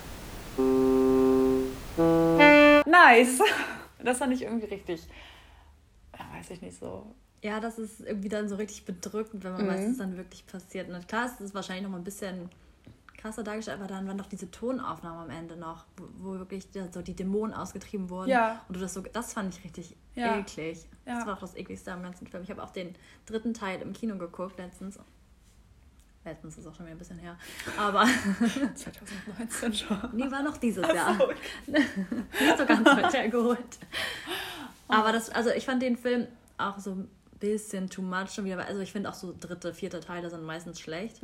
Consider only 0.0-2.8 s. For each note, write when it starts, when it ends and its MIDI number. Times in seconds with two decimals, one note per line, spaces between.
0.59 1.71 48
1.98 2.48 52
2.39 2.76 62